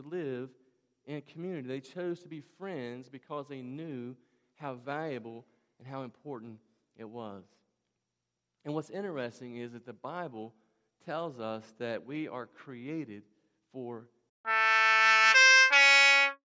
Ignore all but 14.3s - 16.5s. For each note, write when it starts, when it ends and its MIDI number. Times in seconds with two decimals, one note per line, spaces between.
14.48 15.30 57
15.34 15.67 72
15.72 16.27 61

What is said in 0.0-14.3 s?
live in community. They chose to be friends because they knew how valuable and how important it was. And what's interesting is that the Bible tells us that we are created for